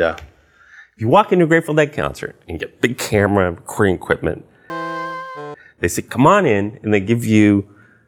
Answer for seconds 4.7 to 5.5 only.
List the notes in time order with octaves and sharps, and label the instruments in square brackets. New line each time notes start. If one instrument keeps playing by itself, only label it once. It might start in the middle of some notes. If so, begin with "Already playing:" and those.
Already playing: [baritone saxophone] E3 [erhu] C5
[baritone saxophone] D3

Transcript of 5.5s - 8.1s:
they say, come on in, and they give you